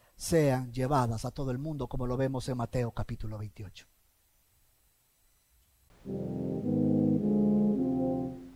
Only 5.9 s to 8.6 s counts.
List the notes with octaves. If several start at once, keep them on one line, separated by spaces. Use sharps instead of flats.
F2 C3 D#3 G3
G#2 D#3 B3
D2 D3 F3 G#3
D2 C3 F3 C4